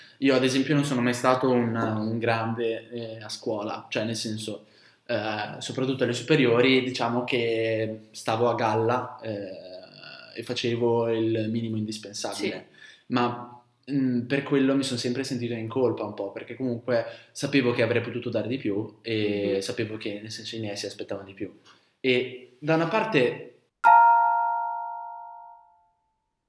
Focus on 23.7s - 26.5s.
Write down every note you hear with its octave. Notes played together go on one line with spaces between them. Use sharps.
F5 A5 A#5 F6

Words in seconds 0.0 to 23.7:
io ad esempio non sono mai stato un, un grande eh, a scuola cioè nel senso eh, soprattutto alle superiori, diciamo che stavo a galla eh, e facevo il minimo indispensabile. Sì. Ma mh, mm, per quello mi sono sempre sentito in colpa un po', perché comunque sapevo che avrei potuto dare di più e mm-hmm. sapevo che nel senso i miei si aspettavano di più. E da una parte